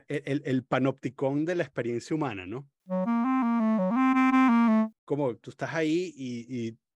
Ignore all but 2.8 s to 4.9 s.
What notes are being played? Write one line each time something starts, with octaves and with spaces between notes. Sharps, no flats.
F#3
A#3
C4
A#3
A3
F#3
A#3
C4
C4
C4
A#3
A3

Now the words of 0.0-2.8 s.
El, el, el panopticón de la experiencia humana, ¿no?